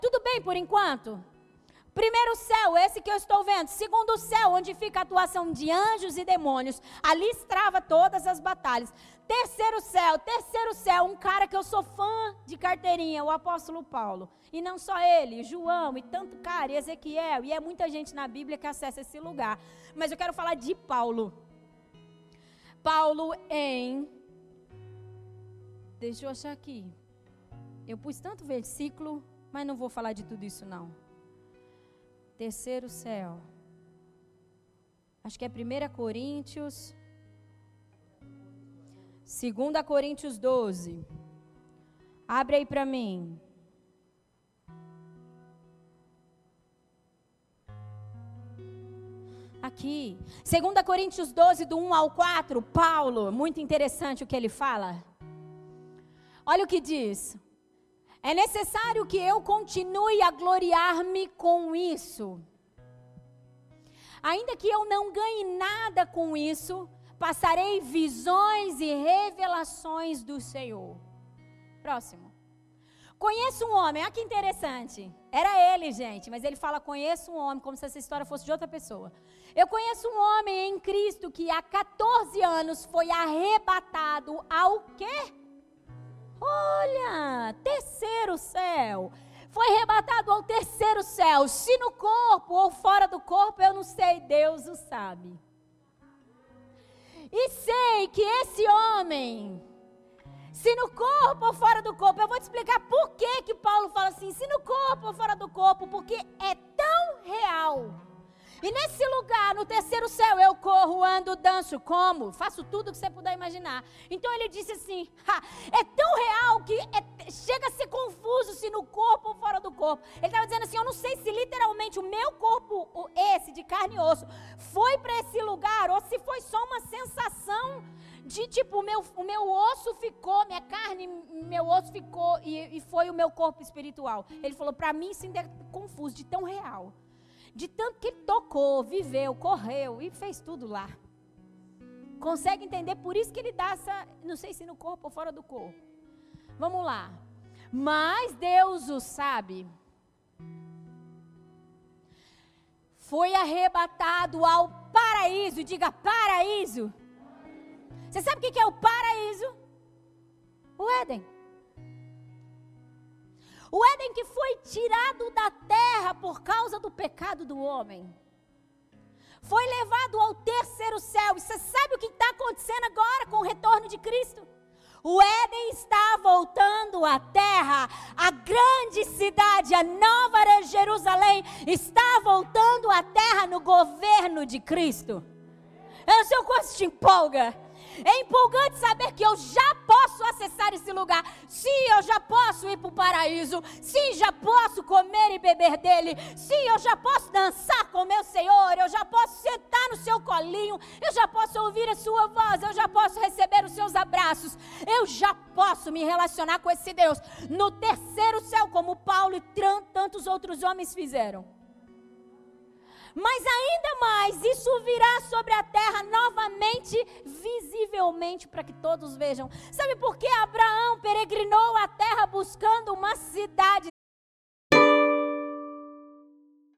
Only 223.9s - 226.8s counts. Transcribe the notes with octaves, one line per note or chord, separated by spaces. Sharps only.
D4 G#4 B4 D5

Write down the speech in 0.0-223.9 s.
Tudo bem por enquanto? Primeiro céu, esse que eu estou vendo. Segundo céu, onde fica a atuação de anjos e demônios. Ali estrava todas as batalhas. Terceiro céu, terceiro céu, um cara que eu sou fã de carteirinha, o apóstolo Paulo. E não só ele, João e tanto cara, e Ezequiel, e é muita gente na Bíblia que acessa esse lugar. Mas eu quero falar de Paulo. Paulo em Deixa eu achar aqui. Eu pus tanto versículo, mas não vou falar de tudo isso não. Terceiro céu. Acho que é 1 Coríntios. 2 Coríntios 12. Abre aí para mim. Aqui. 2 Coríntios 12, do 1 ao 4. Paulo, muito interessante o que ele fala. Olha o que diz. É necessário que eu continue a gloriar-me com isso. Ainda que eu não ganhe nada com isso, passarei visões e revelações do Senhor. Próximo. Conheço um homem, olha que interessante. Era ele, gente, mas ele fala: Conheço um homem, como se essa história fosse de outra pessoa. Eu conheço um homem em Cristo que há 14 anos foi arrebatado ao quê? Olha, terceiro céu. Foi arrebatado ao terceiro céu. Se no corpo ou fora do corpo, eu não sei, Deus o sabe. E sei que esse homem, se no corpo ou fora do corpo, eu vou te explicar por que que Paulo fala assim, se no corpo ou fora do corpo, porque é tão real E nesse lugar, no terceiro céu, eu corro, ando, danço, como, faço tudo que você puder imaginar. Então ele disse assim: é tão real que é, chega a ser confuso se no corpo ou fora do corpo. Ele estava dizendo assim: eu não sei se literalmente o meu corpo, esse de carne e osso, foi para esse lugar ou se foi só uma sensação de tipo, o meu, o meu osso ficou, minha carne, meu osso ficou e, e foi o meu corpo espiritual. Ele falou: para mim isso ainda é confuso, de tão real. De tanto que ele tocou, viveu, correu e fez tudo lá. Consegue entender? Por isso que ele dá essa, não sei se no corpo ou fora do corpo. Vamos lá. Mas Deus o sabe. Foi arrebatado ao paraíso. Diga paraíso. Você sabe o que é o paraíso? O Éden. O Éden que foi tirado da terra por causa do pecado do homem. Foi levado ao terceiro céu. E você sabe o que está acontecendo agora com o retorno de Cristo? O Éden está voltando à terra. A grande cidade, a nova Jerusalém, está voltando à terra no governo de Cristo. Eu sei o quanto te empolga. É empolgante saber que eu já posso acessar esse lugar. Sim, eu já posso ir para o paraíso. Sim, já posso comer e beber dele. Sim, eu já posso dançar com meu Senhor. Eu já posso sentar no seu colinho. Eu já posso ouvir a sua voz. Eu já posso receber os seus abraços. Eu já posso me relacionar com esse Deus no terceiro céu, como Paulo e tantos outros homens fizeram. Mas ainda mais, isso virá sobre a terra novamente, visivelmente, para que todos vejam. Sabe por que Abraão peregrinou a terra buscando uma cidade